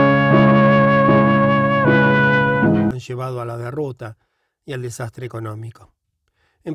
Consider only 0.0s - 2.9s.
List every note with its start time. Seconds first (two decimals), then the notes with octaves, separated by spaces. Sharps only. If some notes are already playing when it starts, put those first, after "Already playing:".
Already playing: C#3 G#3 C#4 C#5
0.30 C#3 G#3 C#4 E4
1.08 C#3 G#3 C#4 E4
1.84 C#3 G#3 C#4 E4 B4
2.62 G#2 E3 G#3